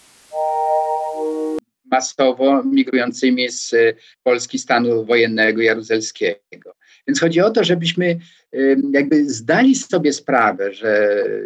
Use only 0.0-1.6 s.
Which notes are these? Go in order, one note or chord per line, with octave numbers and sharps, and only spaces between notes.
A#4 D#5 G5 A#5
D#4 F#4 A#4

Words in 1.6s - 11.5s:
masowo migrującymi z Polski stanu wojennego jaruzelskiego. Więc chodzi o to, żebyśmy jakby zdali sobie sprawę, że